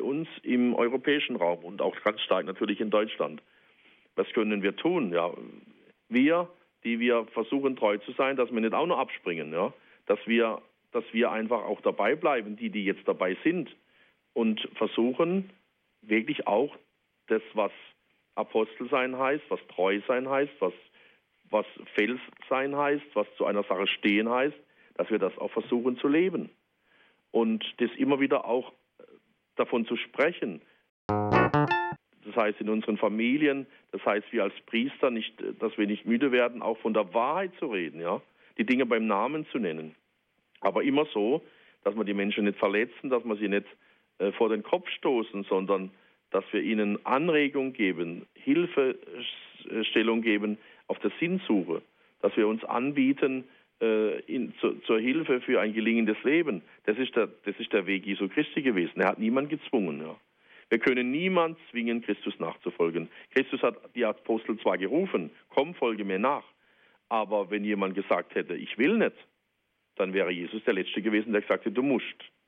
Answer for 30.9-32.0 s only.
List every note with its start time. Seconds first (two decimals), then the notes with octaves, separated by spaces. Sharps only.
31.09 G#2
31.32 B1 B3 D4 F4 F#4
31.54 D3
31.68 F4 A5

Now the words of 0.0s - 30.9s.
uns im europäischen Raum und auch ganz stark natürlich in Deutschland. Was können wir tun? Ja, wir, die wir versuchen treu zu sein, dass wir nicht auch noch abspringen, ja, dass wir, dass wir einfach auch dabei bleiben, die, die jetzt dabei sind und versuchen wirklich auch das, was Apostel sein heißt, was treu sein heißt, was, was Fels sein heißt, was zu einer Sache stehen heißt, dass wir das auch versuchen zu leben. Und das immer wieder auch äh, davon zu sprechen.